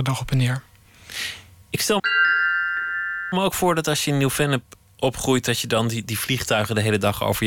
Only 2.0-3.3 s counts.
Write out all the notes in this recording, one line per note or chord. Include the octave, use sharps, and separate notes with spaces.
F6 G6 G#6 B6 F7
G#6 A6
A6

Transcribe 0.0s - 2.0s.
dag op en neer. Ik stel